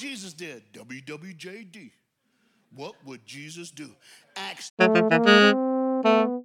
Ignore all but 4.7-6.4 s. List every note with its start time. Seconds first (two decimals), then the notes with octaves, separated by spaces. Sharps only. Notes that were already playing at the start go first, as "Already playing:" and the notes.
4.79 F#3 A3
4.94 F3
5.10 E3 A#3
5.26 G#3
5.41 C4
6.04 A3 B3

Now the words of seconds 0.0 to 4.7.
Jesus did. WWJD. What would Jesus do? Acts